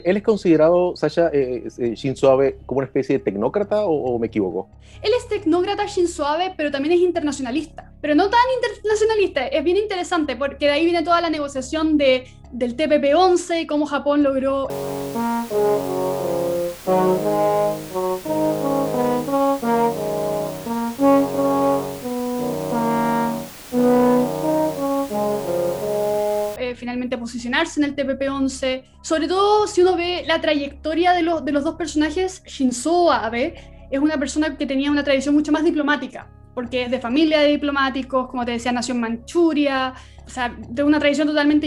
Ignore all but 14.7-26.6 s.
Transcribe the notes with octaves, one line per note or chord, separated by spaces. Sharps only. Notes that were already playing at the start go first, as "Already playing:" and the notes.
Already playing: F#2 C#3
A#3
F#2 C#3 G#3
F#3
F3
G#2 D#3 F#3
G#3
F#3
G#2 D#3 D#4
C#4
B3
C#4
F#2 D#3 A#3
G#3
A#3
F#2 C#3 C#4
C#4
B3
F#2 D#3
A#3
F#2 D#3 B3
D#4
C#4
F#2 C#3 G#3
F3
G#3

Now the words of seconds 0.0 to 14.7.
es considerado, Sasha, eh, eh, Abe, como una especie de tecnócrata o, me equivoco? Él es tecnócrata Shinzo pero también es internacionalista. Pero no tan internacionalista, es bien interesante porque de ahí viene toda la negociación de, del TPP-11, cómo Japón logró